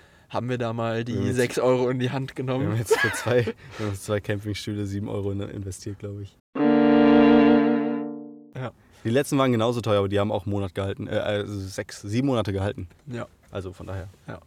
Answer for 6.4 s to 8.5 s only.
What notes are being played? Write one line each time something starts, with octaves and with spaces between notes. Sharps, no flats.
D3 A#3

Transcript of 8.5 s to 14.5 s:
Ja. Die letzten waren genauso teuer, aber die haben auch einen Monat gehalten. Äh, also sechs, sieben Monate gehalten. Ja, Also von daher. ja.